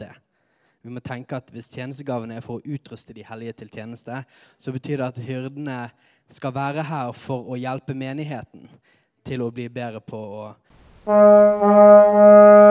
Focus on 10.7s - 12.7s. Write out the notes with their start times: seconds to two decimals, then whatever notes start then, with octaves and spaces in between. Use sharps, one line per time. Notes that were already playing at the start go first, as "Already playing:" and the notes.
11.08 G#3
11.61 G#3
12.14 G#3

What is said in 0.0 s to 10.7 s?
det. Vi må tenke at Hvis tjenestegavene er for å utruste de hellige til tjeneste, så betyr det at hyrdene skal være her for å hjelpe menigheten til å bli bedre på å